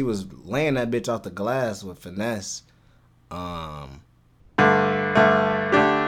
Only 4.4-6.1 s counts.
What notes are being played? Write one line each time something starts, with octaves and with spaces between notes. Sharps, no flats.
G2 D3 A3
G2 D3 A3
D3 A3 D4 G4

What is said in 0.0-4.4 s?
He was laying that bitch off the glass with finesse. Um,